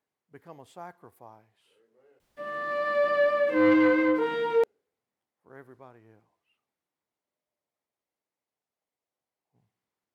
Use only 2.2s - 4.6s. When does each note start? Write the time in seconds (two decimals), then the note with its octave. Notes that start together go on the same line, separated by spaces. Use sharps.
2.42 D5
3.51 D#4 C5
4.18 A#4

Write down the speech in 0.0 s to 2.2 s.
become a sacrifice